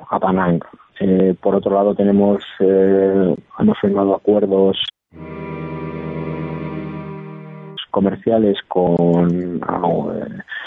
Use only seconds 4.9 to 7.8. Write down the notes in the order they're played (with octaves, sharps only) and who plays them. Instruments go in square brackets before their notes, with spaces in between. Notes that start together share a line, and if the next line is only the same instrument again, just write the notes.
[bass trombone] E2 [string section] D#3 G3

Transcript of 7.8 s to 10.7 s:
comerciales con eh,